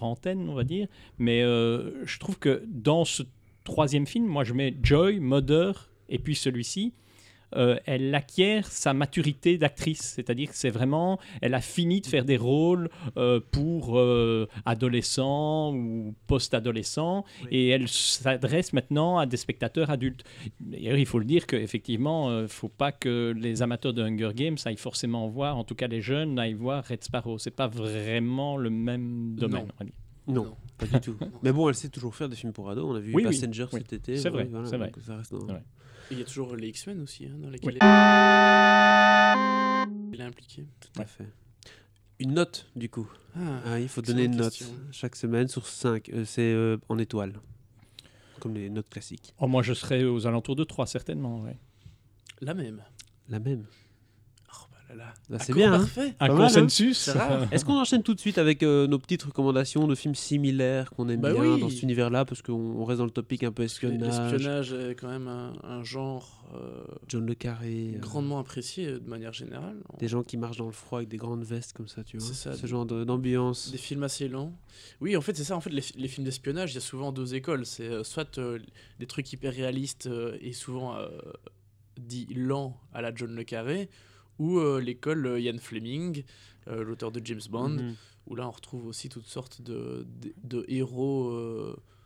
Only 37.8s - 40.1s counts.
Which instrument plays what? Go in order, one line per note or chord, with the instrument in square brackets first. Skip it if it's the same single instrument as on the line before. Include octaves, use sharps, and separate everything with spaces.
[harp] G#3 G4 [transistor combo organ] D#5 F#5 A5
[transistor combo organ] C4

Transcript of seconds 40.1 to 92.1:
elle est impliquée. Tout à fait. Une note, du coup. Ah, Ah, il faut donner une note question. chaque semaine sur 5. c'est euh, en étoiles. Comme les notes classiques. Oh, moi, je serais aux alentours de 3, certainement. ouais. La même. La même. Bah là là. Bah, c'est bien, hein. Parfait. Un mal, hein consensus. Est-ce qu'on enchaîne tout de suite avec euh, nos petites recommandations de films similaires qu'on aime Bah bien oui. dans cet univers-là? Parce qu'on on reste dans le topic un peu espionnage. L'espionnage est quand même un, un genre euh, John Le Carré. euh, grandement apprécié de manière générale. Des gens qui marchent dans le froid avec des grandes vestes comme ça, tu vois. C'est ça, Ce des- genre d'ambiance. Des films assez lents. Oui, en fait, c'est ça. En fait, les, fi- les films d'espionnage, il y a souvent deux écoles. C'est euh, soit euh, des trucs hyper réalistes euh, et souvent euh, dit lents à la John Le Carré, ou euh, l'école euh, Ian Fleming, euh, l'auteur de James Bond, Mhm. où là on retrouve aussi toutes sortes de, de, de héros